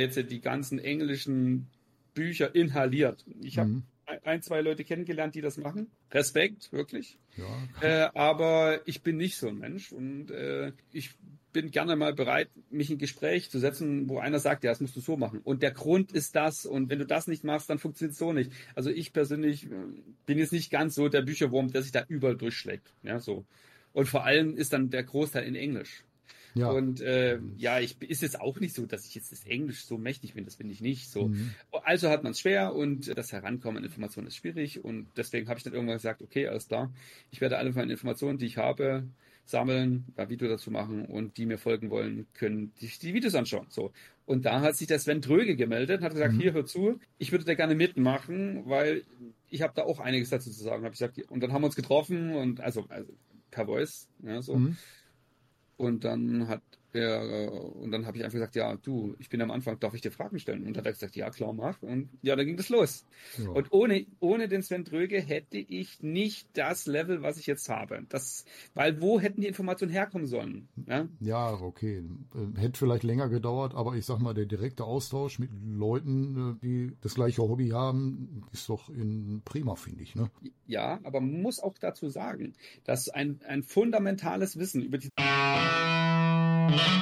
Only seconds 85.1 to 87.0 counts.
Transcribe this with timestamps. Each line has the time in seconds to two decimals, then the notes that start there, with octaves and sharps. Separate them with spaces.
85.19 C#3
85.54 E3
86.68 D3
86.77 E3
86.86 F#3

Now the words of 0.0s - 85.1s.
jetzt die ganzen englischen Bücher inhaliert. Ich habe mhm. Ein, zwei Leute kennengelernt, die das machen. Respekt, wirklich. Ja. Äh, aber ich bin nicht so ein Mensch und äh, ich bin gerne mal bereit, mich in Gespräch zu setzen, wo einer sagt, ja, das musst du so machen. Und der Grund ist das. Und wenn du das nicht machst, dann funktioniert es so nicht. Also ich persönlich äh, bin jetzt nicht ganz so der Bücherwurm, der sich da überall durchschlägt. Ja, so. Und vor allem ist dann der Großteil in Englisch. Ja. Und äh, ja, ich ist jetzt auch nicht so, dass ich jetzt das Englisch so mächtig bin, das bin ich nicht so. Mhm. Also hat man es schwer und das Herankommen an Informationen ist schwierig und deswegen habe ich dann irgendwann gesagt, okay, alles klar, ich werde alle meine Informationen, die ich habe, sammeln, ein Video dazu machen und die mir folgen wollen, können sich die Videos anschauen. So. Und da hat sich der Sven Dröge gemeldet, hat gesagt, mhm. hier hör zu, ich würde da gerne mitmachen, weil ich habe da auch einiges dazu zu sagen. Hab ich gesagt, und dann haben wir uns getroffen und also, also per Voice, ja, so. Mhm. Und dann hat er, äh, und dann habe ich einfach gesagt, ja, du, ich bin am Anfang, darf ich dir Fragen stellen? Und dann hat er gesagt, ja, klar, mach. Und ja, dann ging das los. Ja. Und ohne, ohne den Sven Dröge hätte ich nicht das Level, was ich jetzt habe. Das, weil wo hätten die Informationen herkommen sollen? Ja, ja okay. Äh, hätte vielleicht länger gedauert, aber ich sag mal, der direkte Austausch mit Leuten, äh, die das gleiche Hobby haben, ist doch in prima, finde ich. Ne? Ja, aber man muss auch dazu sagen, dass ein, ein fundamentales Wissen über die